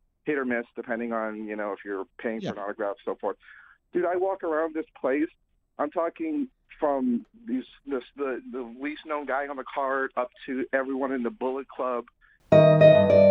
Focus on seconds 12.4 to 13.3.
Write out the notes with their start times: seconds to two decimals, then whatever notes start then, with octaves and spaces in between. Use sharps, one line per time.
12.52 D#3 D#5
12.81 D#5
12.95 G2
13.10 D5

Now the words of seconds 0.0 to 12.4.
hit or miss depending on, you know, if you're paying Yeah. for an autograph, so forth. Dude, I walk around this place. I'm talking from these this the the least known guy on the card up to everyone in the Bullet Club,